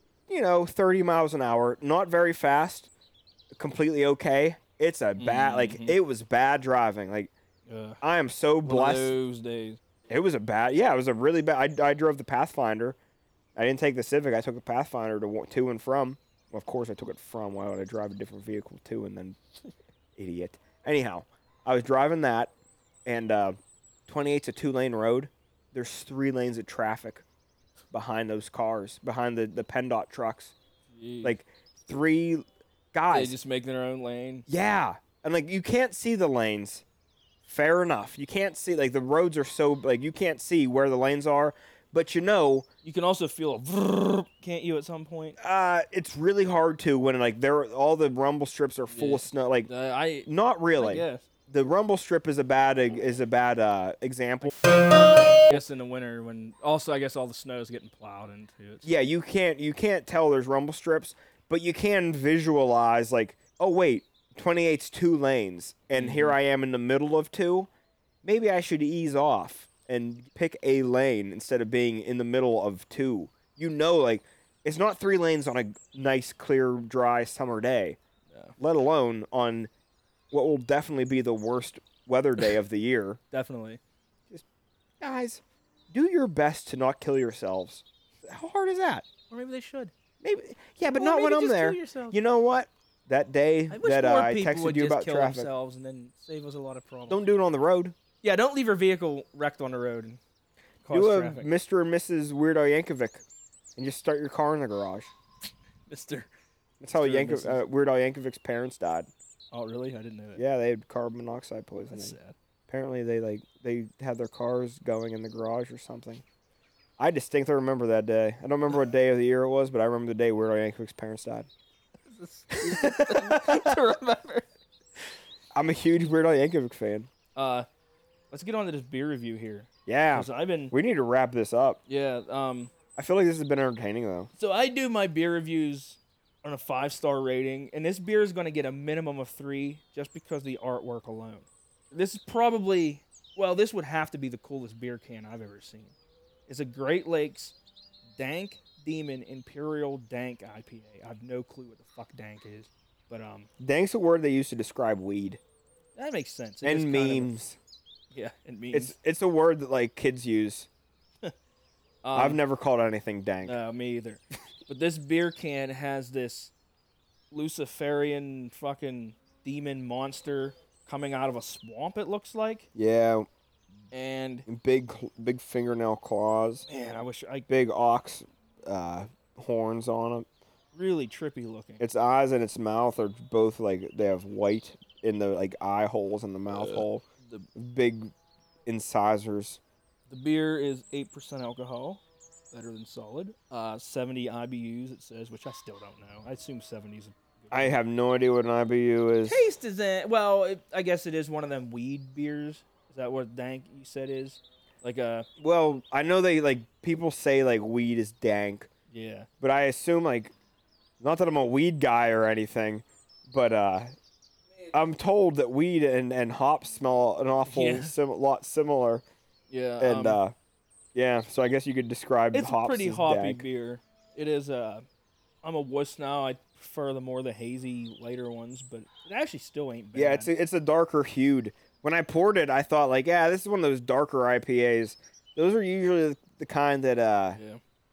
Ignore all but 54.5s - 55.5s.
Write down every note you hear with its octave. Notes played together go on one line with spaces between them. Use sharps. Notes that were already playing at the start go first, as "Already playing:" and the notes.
F3
D#4
D#4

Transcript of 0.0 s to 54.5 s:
you know, 30 miles an hour. Not very fast. Completely okay. It's a bad. Like it was bad driving. Like Uh, I am so blessed. those days. It was a bad. Yeah, it was a really bad. I, I drove the Pathfinder. I didn't take the Civic. I took the Pathfinder to to and from. Well, of course, I took it from. Why would I drive a different vehicle to and then? Idiot. Anyhow, I was driving that, and uh, 28's a two lane road. There's three lanes of traffic behind those cars, behind the the PennDOT trucks. Jeez. Like three guys. they just make their own lane. Yeah, and like you can't see the lanes. Fair enough. You can't see like the roads are so like you can't see where the lanes are, but you know, You can also feel a vrrr, can't you, at some point? uh, it's really hard to when like there all the rumble strips are full Yeah. of snow. Like Uh, I, not really. The rumble strip is a bad is a bad uh, I example.